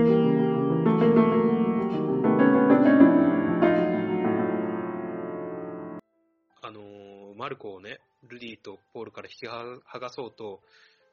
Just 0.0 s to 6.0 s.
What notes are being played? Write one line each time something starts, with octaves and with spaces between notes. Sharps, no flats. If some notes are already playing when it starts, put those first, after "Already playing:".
Already playing: E3 A#3
G3
C#3
G3
C#3
E3
F#3 A3
B2 A#3
F#3 A3
F#3 A#3
F#3
F#3
G3
D#3
C3
D#3 A3 B3
C3 B3 C#4
C3 B3 C#4
A2 C4 D4
A2 C#4 D#4
F3 D4 E4
A2
A2
F3
A2 D#4 F4
F#3
A2
F#3
A2
A2